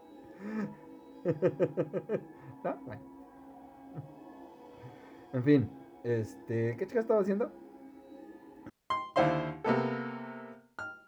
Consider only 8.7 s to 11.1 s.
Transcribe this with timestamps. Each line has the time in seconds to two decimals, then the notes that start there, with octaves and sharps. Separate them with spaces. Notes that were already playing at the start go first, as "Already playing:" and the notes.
8.90 C6
9.16 D#2 D3 E4 C5 F5 C6
9.64 C3 A#3 B3 A4
10.79 F6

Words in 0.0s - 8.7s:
En fin, este, ¿qué chica estaba haciendo?